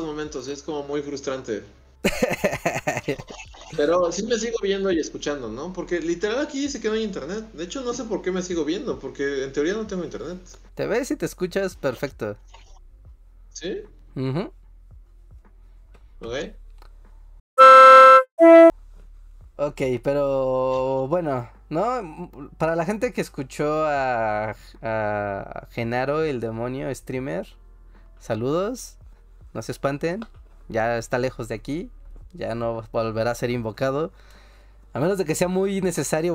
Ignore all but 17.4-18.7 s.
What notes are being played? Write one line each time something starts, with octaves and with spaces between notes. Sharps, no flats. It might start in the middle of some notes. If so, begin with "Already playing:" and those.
C5 E6
E4 E5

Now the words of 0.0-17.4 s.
momentos, es como muy frustrante. Pero sí me sigo viendo y escuchando, ¿no? Porque literal aquí dice que no hay internet. De hecho, no sé por qué me sigo viendo, porque en teoría no tengo internet. Te ves y te escuchas perfecto. ¿Sí? Uh Ok.